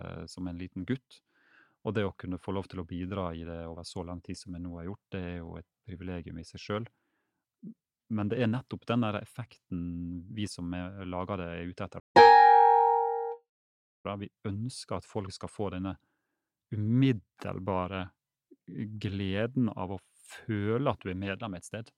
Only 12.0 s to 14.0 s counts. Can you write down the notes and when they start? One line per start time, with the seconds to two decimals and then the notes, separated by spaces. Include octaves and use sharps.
12.16 A#4 G5 G#5 A#5